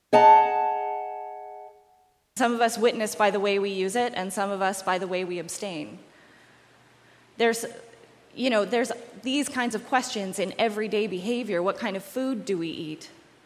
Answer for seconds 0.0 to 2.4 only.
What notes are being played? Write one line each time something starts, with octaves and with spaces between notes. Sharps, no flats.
G#4 D#5 F#5 A5 A#5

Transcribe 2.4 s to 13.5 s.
some of us witness by the way we use it, and some of us by the way we abstain. There's, you know, there's these kinds of questions in everyday behavior. What kind of food do we eat?